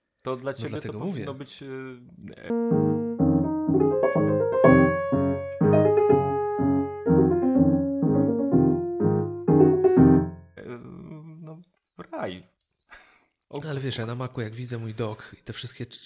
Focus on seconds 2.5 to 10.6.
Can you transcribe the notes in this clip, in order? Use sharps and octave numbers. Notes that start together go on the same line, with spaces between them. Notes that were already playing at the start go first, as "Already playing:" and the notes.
Already playing: A#3
G#2 D#3
F2 D#3 C#4
D#4
F#2 D#3
F#4
G#4
C5
C#5
G#2 D#3 C#5
C5
A#4
C5
F2 C3 D#3 C#5
F#2 C#3
G#2 D#3
D#5
G#4
G#4
F#2 C#3 G#4
F#2 C#3
F2 D#3 A#4
F#4
F4
C4
F2 D#3 C#4
G#2 D#3 C4
C#4
A#3
C#4
F2 C3 D#3 F4
G#2 D#3
F#2 D#3 G#4
F#4
F#4
F#4
F2 C3 D#3